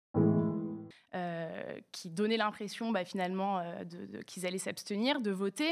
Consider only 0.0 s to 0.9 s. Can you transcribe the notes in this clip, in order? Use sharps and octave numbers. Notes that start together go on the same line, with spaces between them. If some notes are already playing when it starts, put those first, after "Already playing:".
A2 E3 G#3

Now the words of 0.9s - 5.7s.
euh, qui donnait l'impression bah, finalement euh, de, qu'ils allaient s'abstenir de voter.